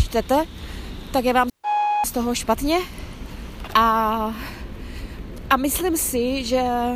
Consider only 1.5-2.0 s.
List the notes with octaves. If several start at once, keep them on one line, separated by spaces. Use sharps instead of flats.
G#5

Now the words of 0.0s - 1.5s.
čtete, tak je vám